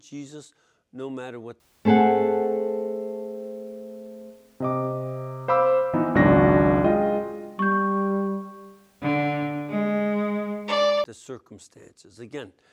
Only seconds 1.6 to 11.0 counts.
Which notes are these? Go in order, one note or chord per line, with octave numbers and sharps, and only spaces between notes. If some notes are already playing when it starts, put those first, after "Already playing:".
A3 C4 G#4 A4 F#5
C3 D#5 D6
C5 F5 B5 D6 E6
E3 F3 B3 D#4
G#1 C#2 F#3 D4 F#4 A#6
G#3 F4 D#5 G5
G3 C#6 G6
D3
G#3
D5